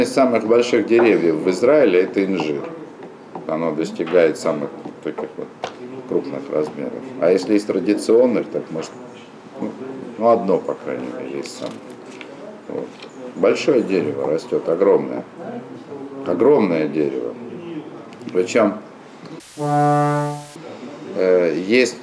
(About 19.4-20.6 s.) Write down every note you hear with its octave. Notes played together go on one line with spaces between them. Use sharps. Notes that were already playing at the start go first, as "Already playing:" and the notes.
D3